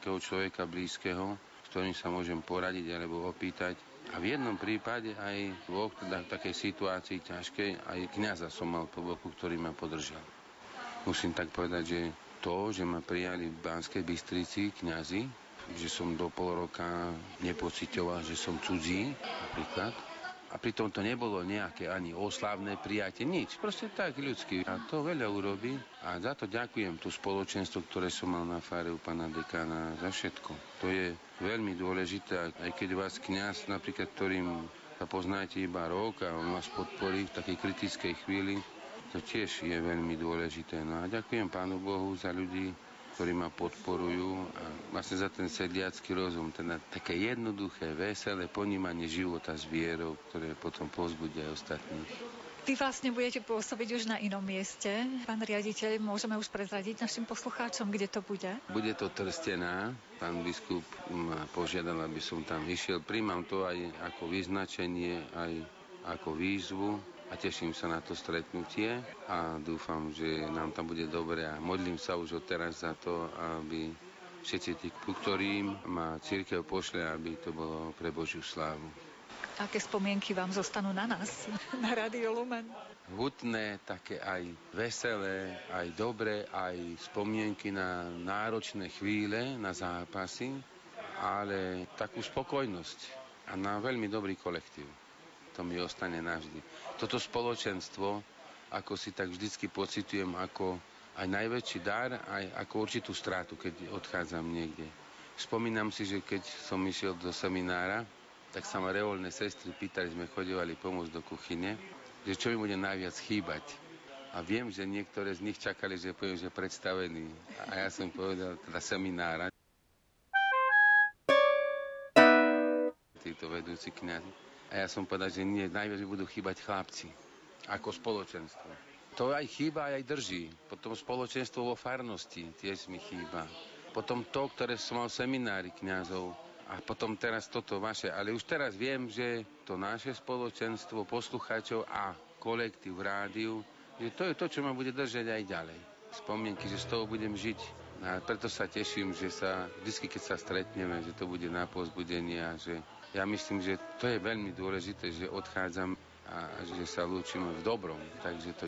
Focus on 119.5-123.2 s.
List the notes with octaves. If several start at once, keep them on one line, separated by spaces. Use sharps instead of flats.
G5
C5
G#5
C#5 D5
B3 D#4 B4 D5 E5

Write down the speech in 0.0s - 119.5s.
takého človeka blízkeho, s ktorým sa môžem poradiť alebo opýtať. A v jednom prípade aj dvoch, teda takej situácii ťažkej, aj kniaza som mal po boku, ktorý ma podržal. Musím tak povedať, že to, že ma prijali v Banskej Bystrici kňazi, že som do pol roka nepocitoval, že som cudzí napríklad. A pritom to nebolo nejaké ani oslavné prijatie, nič. Proste tak ľudský. A to veľa urobí. A za to ďakujem tú spoločenstvo, ktoré som mal na fáre u pána dekána, za všetko. To je veľmi dôležité, aj keď vás kňaz, napríklad, ktorým sa poznáte iba rok a on vás podporí v takej kritickej chvíli, to tiež je veľmi dôležité. No a ďakujem Pánu Bohu za ľudí, ktorí ma podporujú a vlastne za ten sedliacký rozum, teda také jednoduché, veselé ponímanie života s vierou, ktoré potom pozbudia aj ostatných. Vy vlastne budete pôsobiť už na inom mieste. Pán riaditeľ, môžeme už prezradiť našim poslucháčom, kde to bude? Bude to Trstená. Pán biskup ma požiadal, aby som tam išiel. Príjmam to aj ako vyznačenie, aj ako výzvu a teším sa na to stretnutie a dúfam, že nám tam bude dobre a modlím sa už od teraz za to, aby všetci tí, ktorým ma církev pošle, aby to bolo pre Božiu slávu. Aké spomienky vám zostanú na nás, na Radio Lumen? Hutné, také aj veselé, aj dobré, aj spomienky na náročné chvíle, na zápasy, ale takú spokojnosť a na veľmi dobrý kolektív. To mi ostane navždy. Toto spoločenstvo, ako si tak vždycky pocitujem, ako aj najväčší dar, aj ako určitú strátu, keď odchádzam niekde. Spomínam si, že keď som išiel do seminára, tak sa ma reolné sestry pýtali, sme chodevali pomôcť do kuchyne, že čo mi bude najviac chýbať. A viem, že niektoré z nich čakali, že poviem, že predstavený. A ja som povedal, teda seminára,